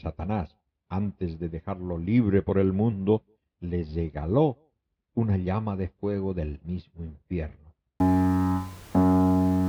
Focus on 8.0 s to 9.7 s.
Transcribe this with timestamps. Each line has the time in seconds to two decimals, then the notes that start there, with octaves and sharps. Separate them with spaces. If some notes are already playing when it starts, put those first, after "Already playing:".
Already playing: F#2
8.95 F#2